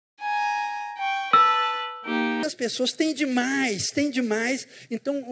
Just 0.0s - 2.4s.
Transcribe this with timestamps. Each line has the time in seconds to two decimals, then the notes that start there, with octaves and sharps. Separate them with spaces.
0.22 G#5 A#5
0.98 G5 C#6
1.33 B4 A5 E6
2.05 A#3 D#4 G4